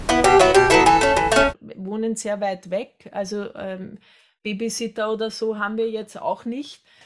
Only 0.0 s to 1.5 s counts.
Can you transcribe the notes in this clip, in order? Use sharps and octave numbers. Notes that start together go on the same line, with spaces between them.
B3 E4
B2 G4
F#3 B3 E4 F#4
B2 G4
F#3 B3 E4 A4
E3 A4
A3 C#4
E3
A3 C#4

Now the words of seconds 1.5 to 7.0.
wohnen sehr weit weg. Also ähm, Babysitter oder so haben wir jetzt auch nicht.